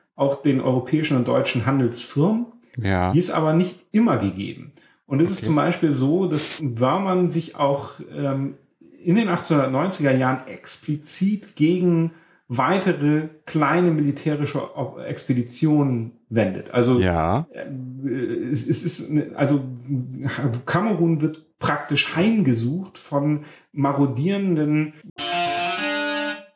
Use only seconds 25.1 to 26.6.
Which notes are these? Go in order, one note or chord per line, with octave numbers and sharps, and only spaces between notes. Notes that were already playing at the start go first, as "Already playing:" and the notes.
D3 F4
F3
D3
F3
F#3
G#3 D4